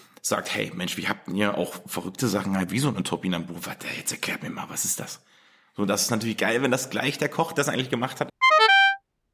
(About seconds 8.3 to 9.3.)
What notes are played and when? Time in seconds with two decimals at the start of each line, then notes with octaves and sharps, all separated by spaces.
8.42 C6
8.51 D#5
8.60 A4
8.68 G5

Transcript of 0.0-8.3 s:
sagt, hey Mensch, wie habt ihr auch verrückte Sachen halt wie so eine Topinambu? Warte, jetzt erklärt mir mal, was ist das? So, das ist natürlich geil, wenn das gleich der Koch, der es eigentlich gemacht hat,